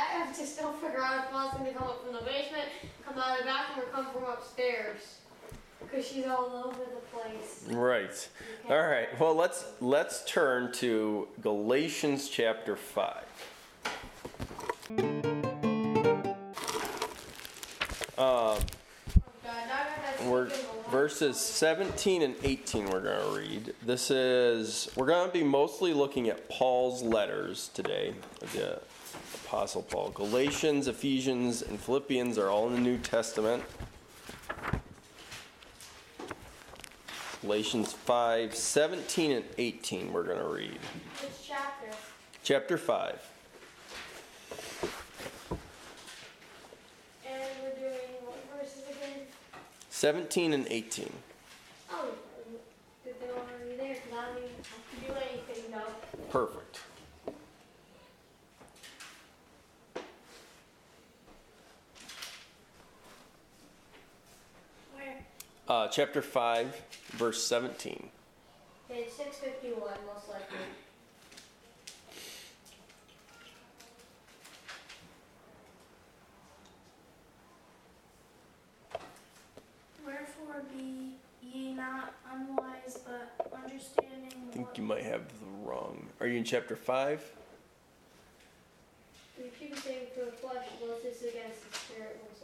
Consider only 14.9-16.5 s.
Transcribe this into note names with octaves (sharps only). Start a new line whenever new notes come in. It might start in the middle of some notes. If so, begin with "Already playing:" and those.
Already playing: A3
G4
D3 A4
D3 A#4
D3 C5
A3 C5
D3
A4
G3 A#4
G3 G4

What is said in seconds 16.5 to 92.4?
Um, God, Dagger has We're taken a lot verses 17 and 18 we're going to read. This is we're going to be mostly looking at Paul's letters today. The apostle Paul. Galatians, Ephesians, and Philippians are all in the New Testament. Galatians 5, 17 and 18 we're going to read. Which chapter? Chapter 5. And we're doing what verses again? 17 and 18. Oh, I'm already there because I don't even have to do anything now. Perfect. Where? Uh, chapter 5, verse 17. Page 651, most likely. Wherefore be ye not unwise, but understanding I think what you might have the wrong. Are you in chapter 5? We keep saying for the flesh, unless it's against the spirit, most